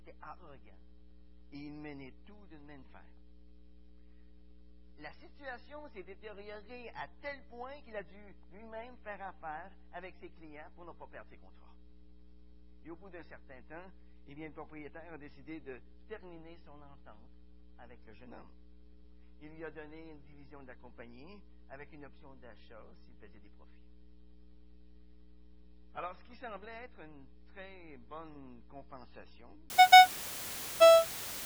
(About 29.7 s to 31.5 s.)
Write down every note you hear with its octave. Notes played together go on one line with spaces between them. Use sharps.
F#5
F#5
E5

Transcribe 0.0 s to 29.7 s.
était arrogant, et il menait tout d'une main de fer. La situation s'est détériorée à tel point qu'il a dû lui-même faire affaire avec ses clients pour ne pas perdre ses contrats. Et au bout d'un certain temps, eh le propriétaire a décidé de terminer son entente avec le jeune homme. Il lui a donné une division de la compagnie avec une option d'achat s'il faisait des profits. Alors, ce qui semblait être une très bonne compensation